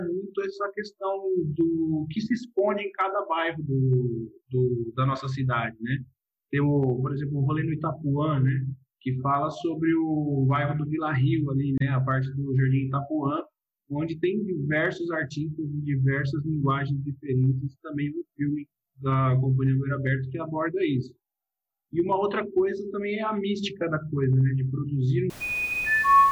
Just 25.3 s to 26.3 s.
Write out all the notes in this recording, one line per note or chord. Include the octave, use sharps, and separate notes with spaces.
D#7
D#7
A6
C#6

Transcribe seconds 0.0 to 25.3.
muito essa questão do que se esconde em cada bairro do, do, da nossa cidade, né? Tem, o, por exemplo, o Rolê no Itapuã, né? Que fala sobre o bairro do Vila Rio ali, né? A parte do Jardim Itapuã, onde tem diversos artistas de diversas linguagens diferentes. Também um filme da Companhia Beira Aberto que aborda isso. E uma outra coisa também é a mística da coisa, né? De produzir